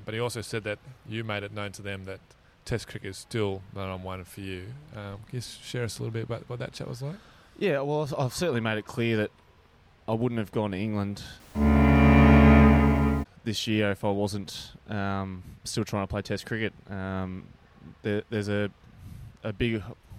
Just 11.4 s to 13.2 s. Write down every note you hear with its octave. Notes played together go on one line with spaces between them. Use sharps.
D2 C#3